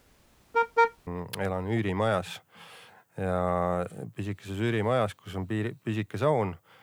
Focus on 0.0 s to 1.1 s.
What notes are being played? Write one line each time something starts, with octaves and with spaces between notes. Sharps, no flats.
A#4
A#4